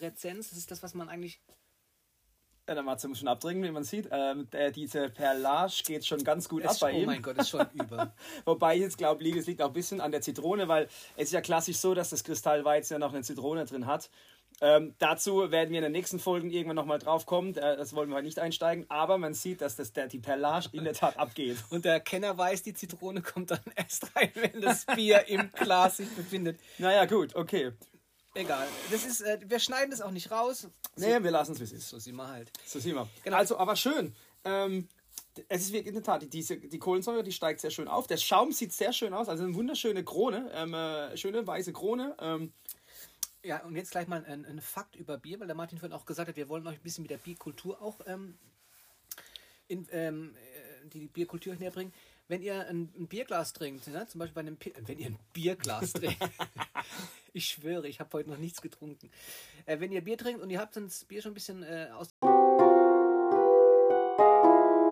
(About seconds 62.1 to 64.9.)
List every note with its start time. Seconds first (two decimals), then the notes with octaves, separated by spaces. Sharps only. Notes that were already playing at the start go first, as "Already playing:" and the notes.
62.22 C4 F#4 G4
62.59 F4 F#4 A#4
63.31 G4 B4
63.90 F#5
64.18 G#3 D#5 F5 D6
64.43 E4 F4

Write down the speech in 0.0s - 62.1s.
Rezenz. Das ist das, was man eigentlich. Ja, der Matze muss schon abdringen, wie man sieht. Ähm, der, diese Perlage geht schon ganz gut es, ab bei oh ihm. Oh mein Gott, ist schon über. Wobei ich jetzt glaube, es liegt auch ein bisschen an der Zitrone, weil es ist ja klassisch so, dass das Kristallweizen ja noch eine Zitrone drin hat. Ähm, dazu werden wir in den nächsten Folgen irgendwann nochmal drauf kommen. Äh, das wollen wir nicht einsteigen. Aber man sieht, dass das, der, die Perlage in der Tat abgeht. Und der Kenner weiß, die Zitrone kommt dann erst rein, wenn das Bier im Glas sich befindet. Naja, gut, okay. Egal. Das ist, äh, wir schneiden das auch nicht raus. So, Nee, wir lassen es, wie es ist. so sieht man halt. So sehen wir. Genau. Also, aber schön. Ähm, es ist wirklich in der Tat, die- diese, die Kohlensäure, die steigt sehr schön auf. Der Schaum sieht sehr schön aus. Also eine wunderschöne Krone. Ähm, äh, schöne weiße Krone. Ähm, Ja, und jetzt gleich mal ein, ein Fakt über Bier, weil der Martin vorhin auch gesagt hat, wir wollen euch ein bisschen mit der Bierkultur auch ähm, in, ähm, äh, die Bierkultur näher bringen. Wenn ihr ein, ein Bierglas trinkt, ne, zum Beispiel bei einem Pi- wenn ihr ein Bierglas trinkt, ich schwöre, ich habe heute noch nichts getrunken. Äh, wenn ihr Bier trinkt und ihr habt das Bier schon ein bisschen äh, aus